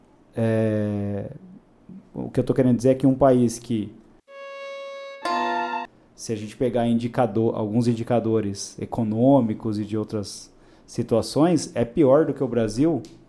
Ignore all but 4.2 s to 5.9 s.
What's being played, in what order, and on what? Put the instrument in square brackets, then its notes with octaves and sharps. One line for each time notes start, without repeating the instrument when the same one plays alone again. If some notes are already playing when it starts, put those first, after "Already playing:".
[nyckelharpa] C#5
[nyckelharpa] B3 [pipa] F4 [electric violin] A5 A#5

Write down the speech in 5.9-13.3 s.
se a gente pegar indicador, alguns indicadores econômicos e de outras situações, é pior do que o Brasil,